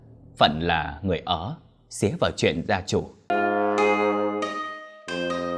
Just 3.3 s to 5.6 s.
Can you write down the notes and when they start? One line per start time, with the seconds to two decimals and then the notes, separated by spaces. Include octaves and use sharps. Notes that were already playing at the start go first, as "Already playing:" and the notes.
Already playing: G#2 F4
3.78 G#4
4.42 D#5
5.08 F2 C5
5.30 D#5